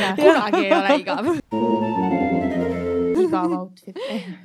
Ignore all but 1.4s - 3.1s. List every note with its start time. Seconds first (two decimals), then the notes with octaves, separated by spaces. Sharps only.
1.52 A2 A#5
1.61 A#2
1.70 A2
1.81 A5
1.95 F#2
2.01 F#5
2.10 F2 F5
2.20 G2
2.31 F2
2.40 E5
2.50 D#5
2.55 F2
2.60 A#4
2.69 A4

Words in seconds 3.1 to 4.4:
igav outfit,